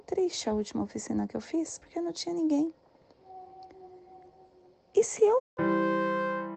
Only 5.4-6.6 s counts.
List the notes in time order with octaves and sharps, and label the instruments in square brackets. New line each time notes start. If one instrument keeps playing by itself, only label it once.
[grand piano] E3 G3 [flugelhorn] C5